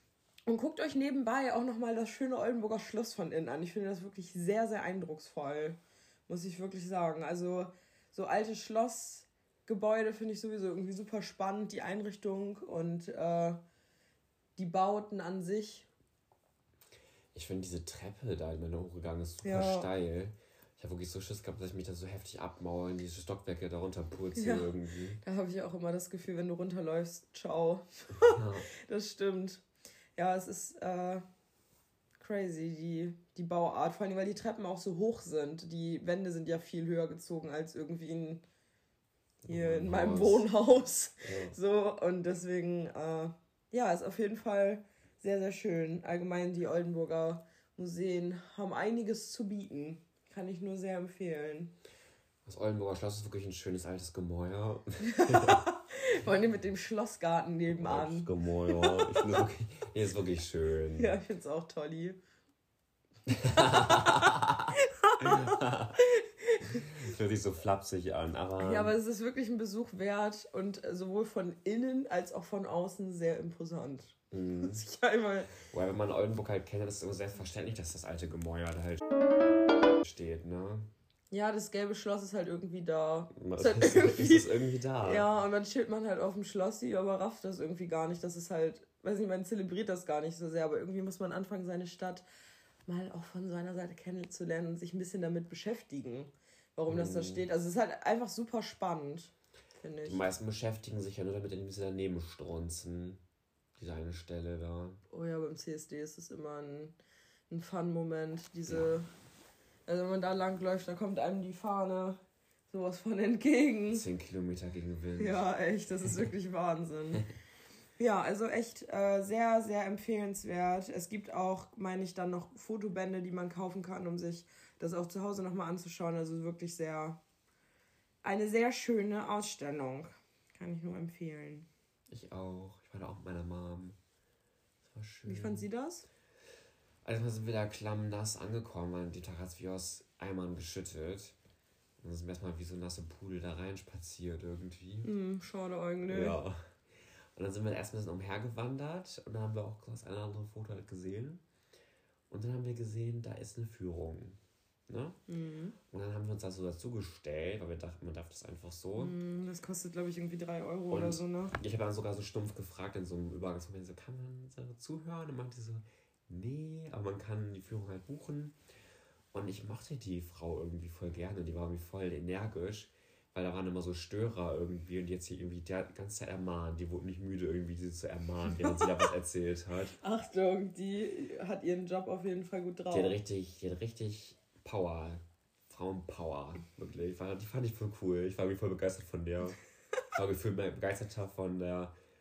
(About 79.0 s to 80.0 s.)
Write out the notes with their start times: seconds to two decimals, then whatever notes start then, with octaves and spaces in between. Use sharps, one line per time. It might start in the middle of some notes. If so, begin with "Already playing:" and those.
Already playing: D#4 A4
79.11 C#4
79.21 D4
79.30 D#4
79.40 E4
79.68 D4 A#4
79.82 D4 B4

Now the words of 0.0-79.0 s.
Und guckt euch nebenbei auch nochmal das schöne Oldenburger Schloss von innen an. Ich finde das wirklich sehr, sehr eindrucksvoll muss ich wirklich sagen. Also so alte Schlossgebäude finde ich sowieso irgendwie super spannend, die Einrichtung und äh, die Bauten an sich. Ich finde diese Treppe da, die man hochgegangen ist, super ja. steil. Ich habe wirklich so Schiss gehabt, dass ich mich da so heftig abmaulen, diese Stockwerke darunter purzeln ja, irgendwie. Da habe ich auch immer das Gefühl, wenn du runterläufst, ciao. Ja. das stimmt. Ja, es ist äh, crazy, die, die Bauart. Vor allem, weil die Treppen auch so hoch sind. Die Wände sind ja viel höher gezogen als irgendwie in, hier in meinem Wohnhaus. Ja. So, und deswegen, äh, ja, ist auf jeden Fall sehr, sehr schön. Allgemein die Oldenburger Museen haben einiges zu bieten. Kann ich nur sehr empfehlen. Das Oldenburger Schloss ist wirklich ein schönes altes Gemäuer. Vor allem mit dem Schlossgarten nebenan. Das Gemäuer. Ich finde es wirklich, ist wirklich schön. Ja, ich finde es auch toll. Hört sich so flapsig an, aber. Ja, aber es ist wirklich ein Besuch wert und sowohl von innen als auch von außen sehr imposant. Mhm. Weil wenn man Oldenburg halt kennt, ist es immer selbstverständlich, dass das alte Gemäuer da halt